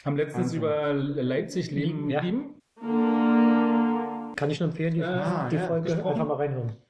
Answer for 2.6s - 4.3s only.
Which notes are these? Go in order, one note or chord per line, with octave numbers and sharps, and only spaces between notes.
D3 A#3 F4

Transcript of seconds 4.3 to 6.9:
kann ich nur empfehlen, die, Ah, die ja, Folge einfach mal reinhören.